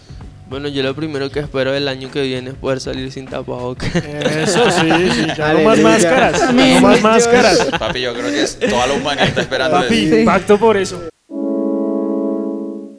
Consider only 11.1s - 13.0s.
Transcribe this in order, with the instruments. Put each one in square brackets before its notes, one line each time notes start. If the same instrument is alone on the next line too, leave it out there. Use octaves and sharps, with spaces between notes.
[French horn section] G#3 A3 C#4 E4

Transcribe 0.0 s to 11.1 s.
Bueno, yo lo primero que espero el año que viene es poder salir sin tapabocas. Eso sí, sí, no más máscaras. No más máscaras. Papi, yo creo que es- toda la humanidad está esperando Papi, eso. pacto por eso.